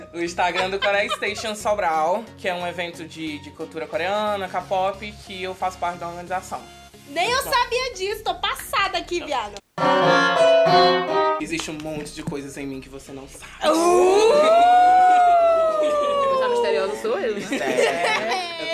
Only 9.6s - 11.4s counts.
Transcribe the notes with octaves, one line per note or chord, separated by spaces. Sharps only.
F#3 C4 D4
F3 A#3 C#4
B4 E5
F3 C4 F#4
D#4 G4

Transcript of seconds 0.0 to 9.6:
o Instagram do Korea Station Sobral, que é um evento de, de cultura coreana, K-pop, que eu faço parte da organização. Nem eu sabia disso, tô passada aqui, viado.